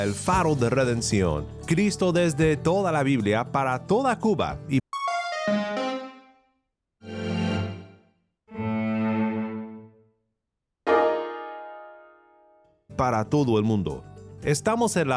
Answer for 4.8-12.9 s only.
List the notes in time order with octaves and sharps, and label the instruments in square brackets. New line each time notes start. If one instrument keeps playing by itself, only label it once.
[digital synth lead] C#6
F5
D#5
G#3
C4
[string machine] G2 F3 A3 G5 F6
[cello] A2 A3
[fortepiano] D#4 F4 G#4 A#4 D5 D#5